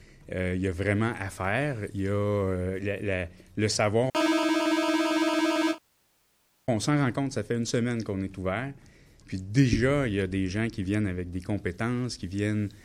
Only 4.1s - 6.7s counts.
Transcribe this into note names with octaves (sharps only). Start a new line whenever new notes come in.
D#4 E4